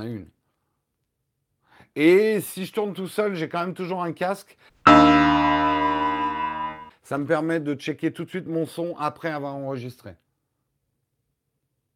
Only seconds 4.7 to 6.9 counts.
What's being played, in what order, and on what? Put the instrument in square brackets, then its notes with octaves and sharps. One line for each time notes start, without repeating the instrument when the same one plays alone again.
[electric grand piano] D#2 D#5 F5 [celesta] D4 [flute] B5 [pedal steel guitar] E6